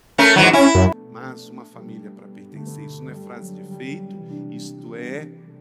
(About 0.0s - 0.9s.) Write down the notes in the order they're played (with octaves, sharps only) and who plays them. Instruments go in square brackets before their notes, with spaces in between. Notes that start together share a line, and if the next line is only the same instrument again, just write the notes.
[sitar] A3 C#4 A#4
G#2 E3 F#3
[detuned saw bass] C#4 [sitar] E4
[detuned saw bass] F#2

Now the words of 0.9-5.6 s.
mas uma família para pertencer. Isso não é frase de efeito, isto é